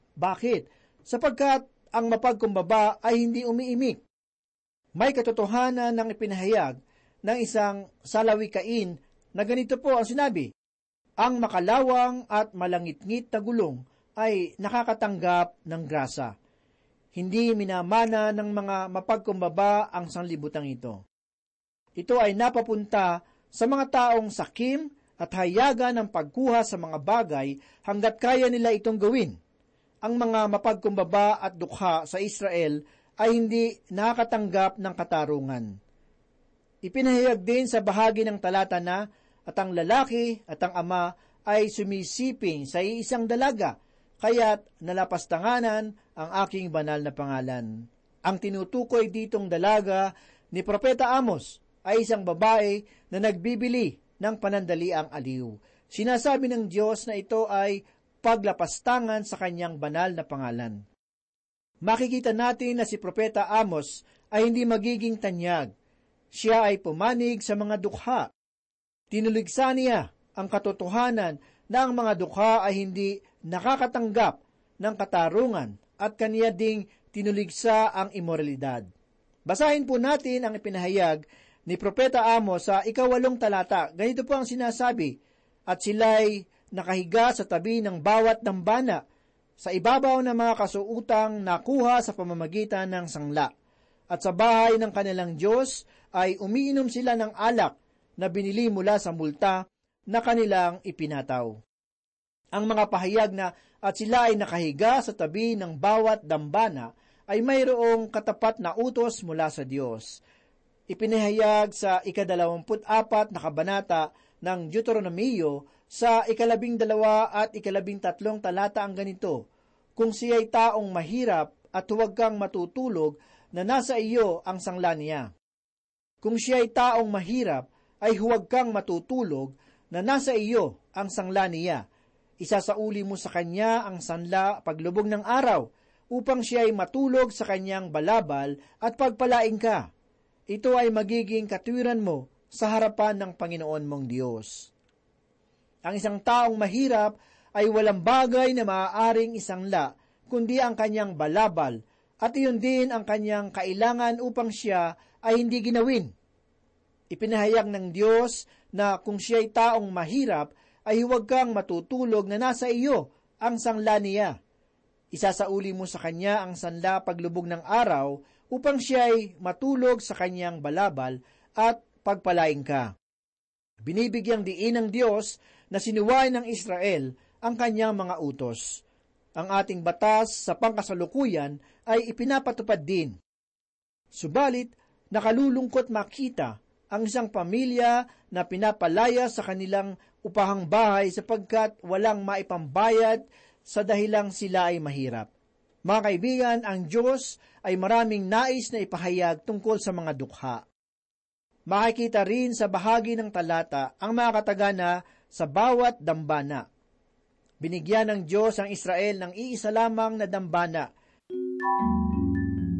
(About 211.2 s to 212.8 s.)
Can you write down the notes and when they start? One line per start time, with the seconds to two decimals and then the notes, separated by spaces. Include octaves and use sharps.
211.30 C4 F#4
211.60 G5 B5 C#6 A6
211.79 D#2 F#3 G#3 A#3
212.11 G2 C#4 F4
212.35 A6
212.58 F3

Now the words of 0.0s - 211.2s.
Bakit? Sapagkat ang mapagkumbaba ay hindi umiimik. May katotohanan ng ipinahayag ng isang salawikain na ganito po ang sinabi, ang makalawang at malangitngit na gulong ay nakakatanggap ng grasa. Hindi minamana ng mga mapagkumbaba ang sanglibutang ito. Ito ay napapunta sa mga taong sakim at hayaga ng pagkuha sa mga bagay hanggat kaya nila itong gawin. Ang mga mapagkumbaba at dukha sa Israel ay hindi nakakatanggap ng katarungan. Ipinahayag din sa bahagi ng talata na at ang lalaki at ang ama ay sumisiping sa iisang dalaga, kaya't nalapastanganan ang aking banal na pangalan. Ang tinutukoy ditong dalaga ni Propeta Amos ay isang babae na nagbibili ng panandaliang aliw. Sinasabi ng Diyos na ito ay paglapastangan sa kanyang banal na pangalan. Makikita natin na si Propeta Amos ay hindi magiging tanyag. Siya ay pumanig sa mga dukha. Tinuligsa niya ang katotohanan na ang mga dukha ay hindi nakakatanggap ng katarungan at kaniya ding tinuligsa ang imoralidad. Basahin po natin ang ipinahayag ni Propeta Amos sa ikawalong talata. Ganito po ang sinasabi, At sila'y nakahiga sa tabi ng bawat dambana, sa ibabaw ng mga kasuutang nakuha sa pamamagitan ng sangla. At sa bahay ng kanilang Diyos ay umiinom sila ng alak na binili mula sa multa na kanilang ipinataw. Ang mga pahayag na at sila ay nakahiga sa tabi ng bawat dambana ay mayroong katapat na utos mula sa Diyos. Ipinahayag sa ikadalawamput apat na kabanata ng Deuteronomio sa ikalabing dalawa at ikalabing tatlong talata ang ganito, Kung siya'y taong mahirap at huwag kang matutulog na nasa iyo ang sangla niya. Kung siya'y taong mahirap ay huwag kang matutulog na nasa iyo ang sangla niya. Isasauli mo sa kanya ang sanla paglubog ng araw upang siya ay matulog sa kanyang balabal at pagpalain ka. Ito ay magiging katwiran mo sa harapan ng Panginoon mong Diyos. Ang isang taong mahirap ay walang bagay na maaaring isangla, kundi ang kanyang balabal, at iyon din ang kanyang kailangan upang siya ay hindi ginawin. Ipinahayag ng Diyos na kung siya'y taong mahirap, ay huwag kang matutulog na nasa iyo ang sangla niya. Isasauli mo sa kanya ang sanla paglubog ng araw upang siya'y matulog sa kanyang balabal at pagpalain ka. Binibigyang diin ng Diyos na sinuway ng Israel ang kanyang mga utos. Ang ating batas sa pangkasalukuyan ay ipinapatupad din. Subalit, nakalulungkot makita ang isang pamilya na pinapalaya sa kanilang upahang bahay sapagkat walang maipambayad sa dahilang sila ay mahirap. Mga kaibigan, ang Diyos ay maraming nais na ipahayag tungkol sa mga dukha. Makikita rin sa bahagi ng talata ang mga katagana sa bawat dambana. Binigyan ng Diyos ang Israel ng iisa lamang na dambana